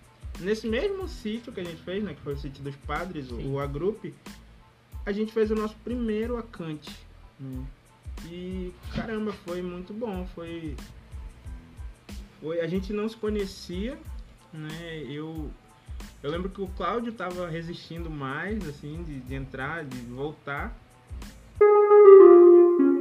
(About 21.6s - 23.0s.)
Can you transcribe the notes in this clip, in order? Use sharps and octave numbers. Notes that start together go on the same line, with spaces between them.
G#4
G#4
G#4
G4
F4
C#4